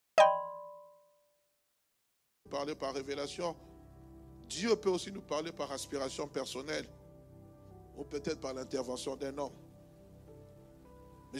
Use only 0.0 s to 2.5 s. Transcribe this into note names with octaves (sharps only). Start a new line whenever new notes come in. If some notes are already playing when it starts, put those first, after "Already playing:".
D5 D#5 G5 B5 C6